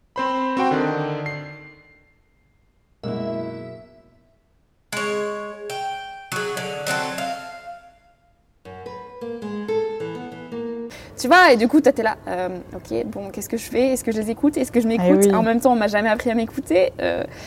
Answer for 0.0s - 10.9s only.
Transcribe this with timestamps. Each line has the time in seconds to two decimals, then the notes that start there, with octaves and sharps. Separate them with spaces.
0.16 C4 C5 B5
0.57 C4 F#4 G5
0.71 D3 D#3 D4
1.26 C7
3.03 F#2 B2 F#3 G#3 A#3 E4 A#4 E5
4.92 G#3 C#5
5.70 G5
6.32 F#3 G#4
6.57 D3
6.87 F#3 C4 D#4 A4
7.18 F5
8.65 F#2
8.86 B4
9.21 A#3
9.42 G#3
9.68 A4
10.00 E3
10.15 B3
10.32 E3
10.52 A#3